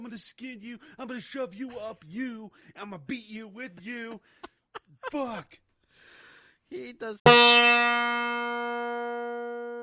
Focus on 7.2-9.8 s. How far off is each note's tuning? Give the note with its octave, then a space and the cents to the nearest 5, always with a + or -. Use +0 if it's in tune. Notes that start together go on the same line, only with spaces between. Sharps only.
A#3 +40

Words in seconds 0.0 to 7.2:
I'm gonna skin you! I'm gonna shove you up you! I'm gonna beat you with you! Fuck! He does